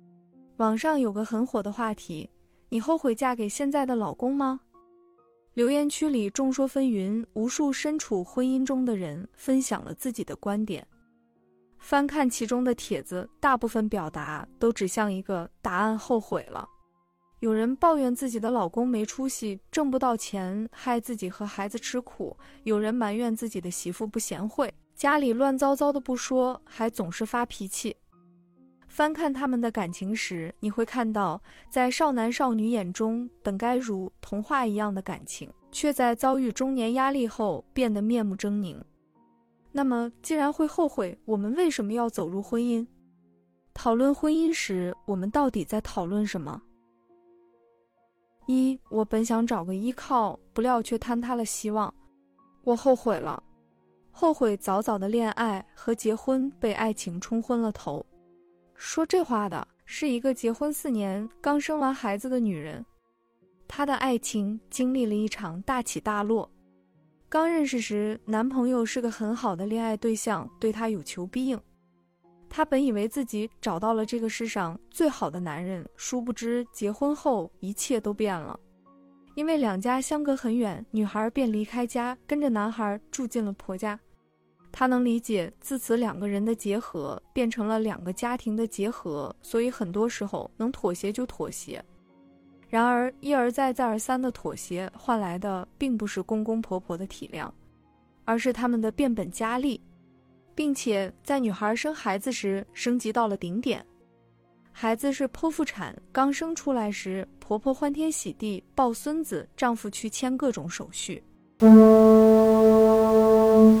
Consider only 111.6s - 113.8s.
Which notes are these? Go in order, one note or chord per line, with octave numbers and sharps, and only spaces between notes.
A3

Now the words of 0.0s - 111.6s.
网上有个很火的话题：你后悔嫁给现在的老公吗？留言区里众说纷纭，无数身处婚姻中的人分享了自己的观点。翻看其中的帖子，大部分表达都指向一个答案：后悔了。有人抱怨自己的老公没出息，挣不到钱，害自己和孩子吃苦；有人埋怨自己的媳妇不贤惠，家里乱糟糟的不说，还总是发脾气。翻看他们的感情时，你会看到，在少男少女眼中，本该如童话一样的感情，却在遭遇中年压力后变得面目狰狞。那么，既然会后悔，我们为什么要走入婚姻？讨论婚姻时，我们到底在讨论什么？一，我本想找个依靠，不料却坍塌了希望，我后悔了，后悔早早的恋爱和结婚被爱情冲昏了头。说这话的是一个结婚四年、刚生完孩子的女人，她的爱情经历了一场大起大落。刚认识时，男朋友是个很好的恋爱对象，对她有求必应。她本以为自己找到了这个世上最好的男人，殊不知结婚后一切都变了。因为两家相隔很远，女孩便离开家，跟着男孩住进了婆家。他能理解，自此两个人的结合变成了两个家庭的结合，所以很多时候能妥协就妥协。然而一而再再而三的妥协换来的并不是公公婆婆的体谅，而是他们的变本加厉，并且在女孩生孩子时升级到了顶点。孩子是剖腹产，刚生出来时，婆婆欢天喜地抱孙子，丈夫去签各种手续。